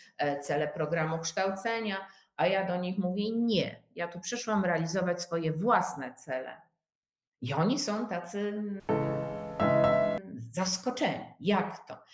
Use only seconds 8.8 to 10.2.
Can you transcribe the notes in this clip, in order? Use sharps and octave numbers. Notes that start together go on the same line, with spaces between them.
C#3 E3 G#3 A4
C#3 E3 G#3 E5
E5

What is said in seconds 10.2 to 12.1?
zaskoczeni. Jak to?